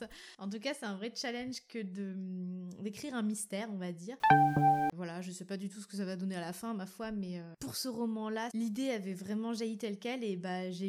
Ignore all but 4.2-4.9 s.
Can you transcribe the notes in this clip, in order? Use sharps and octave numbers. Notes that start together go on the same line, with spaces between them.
A5
D3 G5
D3